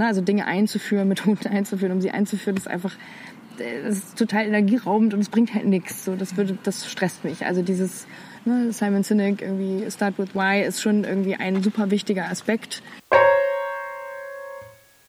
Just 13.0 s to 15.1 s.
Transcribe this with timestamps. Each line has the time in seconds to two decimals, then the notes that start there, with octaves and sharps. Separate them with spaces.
13.12 C5 C#5 A#5 C#7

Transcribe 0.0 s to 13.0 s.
Also Dinge einzuführen, Methoden einzuführen, um sie einzuführen, ist einfach das ist total energieraubend und es bringt halt nichts. So, das würde, das stresst mich. Also dieses ne, Simon Sinek irgendwie Start with Why ist schon irgendwie ein super wichtiger Aspekt